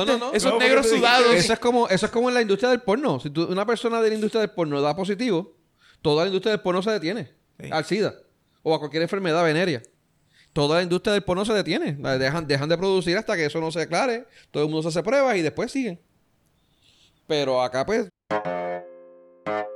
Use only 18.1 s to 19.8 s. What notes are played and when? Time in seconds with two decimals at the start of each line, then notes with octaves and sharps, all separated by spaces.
18.31 G#2
18.45 F2
19.46 G#2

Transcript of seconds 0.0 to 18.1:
no, no, no. Esos ¿Cómo fue negros sudados. eso es como eso es como en la industria del porno. Si tú- una persona de la industria del porno da positivo, toda la industria del porno se detiene. Sí. Al SIDA. O a cualquier enfermedad venérea. Toda la industria del porno se detiene. Dejan, dejan de producir hasta que eso no se aclare. Todo el mundo se hace pruebas y después siguen. Pero acá, pues,